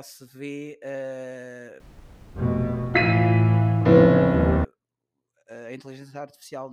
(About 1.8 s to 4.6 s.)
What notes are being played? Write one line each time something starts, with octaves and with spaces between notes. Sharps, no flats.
F1 B2
A2 E3 F4 B6 D#7
F1 C#3 B3 E4
D#2 G3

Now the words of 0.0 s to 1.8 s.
se vê